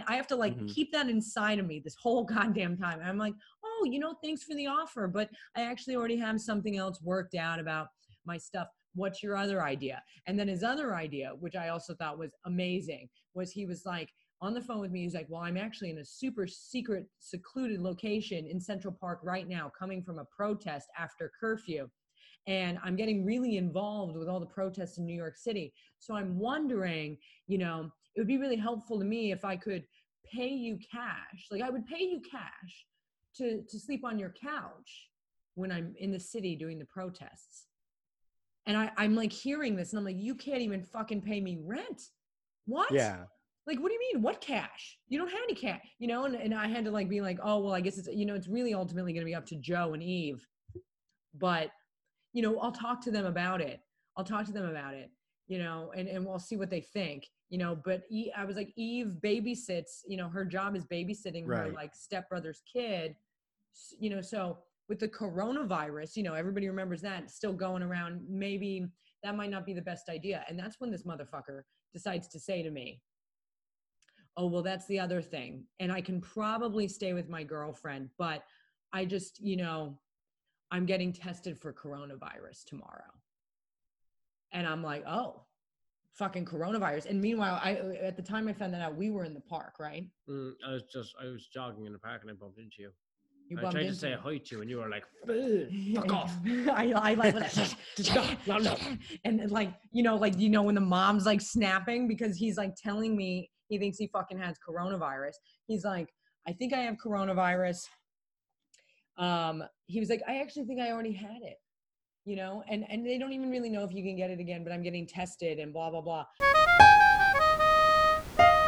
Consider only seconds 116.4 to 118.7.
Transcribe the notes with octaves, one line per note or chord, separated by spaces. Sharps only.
C#5
D#5
F5
G5 G#5
G5
G5
C#5
D#5
D#5
D#5 F5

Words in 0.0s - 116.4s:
I have to, like, Mhm. keep that inside of me this whole goddamn time. And I'm like, oh, you know, thanks for the offer. But I actually already have something else worked out about my stuff. What's your other idea? And then his other idea, which I also thought was amazing, was he was like, on the phone with me. He's like, Well, I'm actually in a super secret, secluded location in Central Park right now, coming from a protest after curfew. And I'm getting really involved with all the protests in New York City. So I'm wondering, you know, it would be really helpful to me if I could pay you cash. Like I would pay you cash to, to sleep on your couch when I'm in the city doing the protests. And I, I'm like hearing this and I'm like, you can't even fucking pay me rent. What? Yeah. Like what do you mean? What cash? You don't have any cash you know? And, and i had to like be like oh well i guess it's you know it's really ultimately going to be up to joe and eve. But you know i'll talk to them about it. I'll talk to them about it you know and, and we'll see what they think you know? But e, i was like eve babysits you know her job is babysitting her like stepbrother's kid. You know so with the coronavirus you know everybody remembers that still going around. Maybe that might not be the best idea. And that's when this motherfucker decides to say to me oh well that's the other thing and i can probably stay with my girlfriend but i just you know i'm getting tested for coronavirus tomorrow and i'm like oh fucking coronavirus and meanwhile i at the time i found that out we were in the park right Mm, I was just I was jogging in the park and I bumped into you. you I tried to say hi to you and you were like, "Fuck off." I, I like No, no. and like you know like you know when the mom's like snapping because he's like telling me he thinks he fucking has coronavirus he's like i think i have coronavirus um he was like i actually think i already had it you know, and and they don't even really know if you can get it again, but I'm getting tested and blah blah blah.